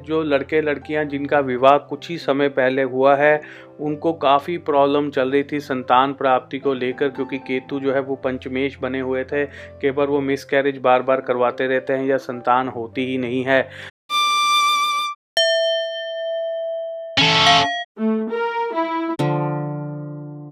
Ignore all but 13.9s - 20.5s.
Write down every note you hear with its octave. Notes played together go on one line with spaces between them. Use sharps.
D6
E5
C#4 A4
F5
A3
A#4
E4
D3 F3